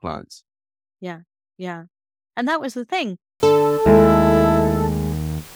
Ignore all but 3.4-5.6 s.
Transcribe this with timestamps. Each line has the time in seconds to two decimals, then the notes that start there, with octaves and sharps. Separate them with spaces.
3.43 D3 A4
3.86 D#2 G#3 A3 E4